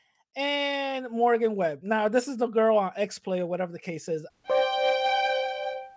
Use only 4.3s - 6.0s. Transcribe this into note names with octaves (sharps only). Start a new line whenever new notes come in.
C5 D5 G5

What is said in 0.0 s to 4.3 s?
and Morgan Webb. Now, this is the girl on X Play or whatever the case is.